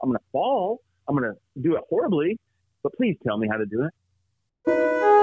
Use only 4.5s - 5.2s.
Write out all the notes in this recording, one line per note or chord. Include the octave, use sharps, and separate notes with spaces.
D#4 B4
G#4